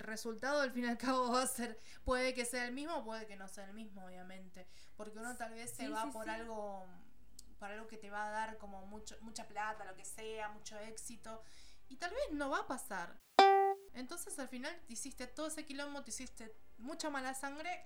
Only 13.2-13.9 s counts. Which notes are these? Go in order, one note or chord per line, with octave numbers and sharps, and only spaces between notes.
G4